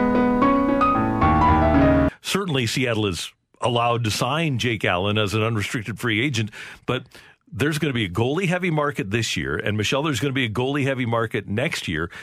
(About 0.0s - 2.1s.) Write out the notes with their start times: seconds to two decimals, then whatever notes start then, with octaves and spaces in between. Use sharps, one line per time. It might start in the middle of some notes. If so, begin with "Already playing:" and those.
Already playing: G#3 B3
0.15 B3
0.42 C#4 C#6
0.69 C#4
0.81 D#6
0.95 A2
1.21 D#2 C#6
1.41 B5
1.48 D#2
1.62 E5
1.74 C#3
1.81 D#5